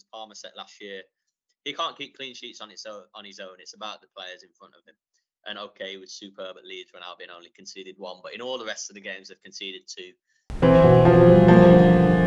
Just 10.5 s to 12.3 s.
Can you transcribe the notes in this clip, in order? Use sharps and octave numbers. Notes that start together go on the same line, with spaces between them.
E3 C4
B2
F3 F4
G3
F3 A#3
D3
D3